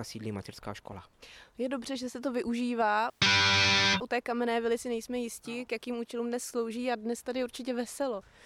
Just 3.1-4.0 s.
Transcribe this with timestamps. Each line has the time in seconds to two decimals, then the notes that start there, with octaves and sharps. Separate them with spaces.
3.22 G3 B4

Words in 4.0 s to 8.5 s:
U té kamenné vily si nejsme jistí, k jakým účelům dnes slouží a dnes tady určitě veselo.